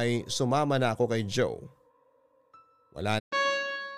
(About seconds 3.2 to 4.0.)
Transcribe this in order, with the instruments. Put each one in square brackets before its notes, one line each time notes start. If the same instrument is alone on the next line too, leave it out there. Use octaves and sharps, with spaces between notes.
[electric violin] C#5